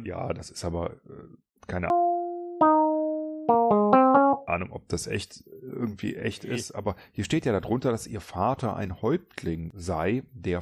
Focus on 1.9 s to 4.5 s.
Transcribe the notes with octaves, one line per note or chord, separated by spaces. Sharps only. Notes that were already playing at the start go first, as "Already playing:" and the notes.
Already playing: F4
D#4
A#3
G#3
C4
C#4